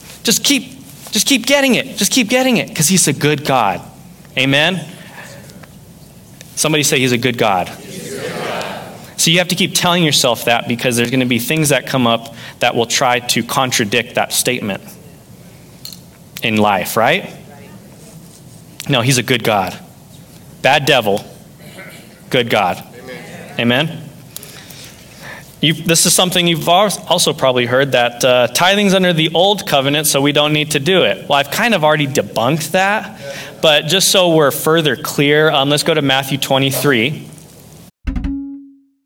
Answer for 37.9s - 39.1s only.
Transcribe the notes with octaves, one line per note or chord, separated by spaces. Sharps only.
C4
B3
C#4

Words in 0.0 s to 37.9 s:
just keep, just keep getting it. Just keep getting it because he's a good God. Amen. Somebody say he's a good God. So you have to keep telling yourself that because there's going to be things that come up that will try to contradict that statement in life, right? No, he's a good God. Bad devil, good God. Amen. Amen? You've, this is something you've also probably heard that uh, tithing's under the old covenant, so we don't need to do it. Well, I've kind of already debunked that, but just so we're further clear, um, let's go to Matthew 23.